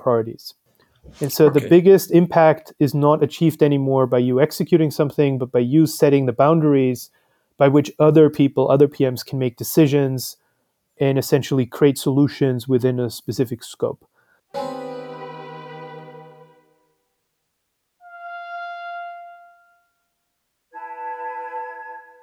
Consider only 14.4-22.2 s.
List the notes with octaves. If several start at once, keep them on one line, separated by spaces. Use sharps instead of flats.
D#3 B3 C4 G4 B4 C#5 G#5
F5
E4 B4 A5 G#6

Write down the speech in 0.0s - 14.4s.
priorities. And so the biggest impact is not achieved anymore by you executing something, but by you setting the boundaries by which other people, other PMs can make decisions and essentially create solutions within a specific scope.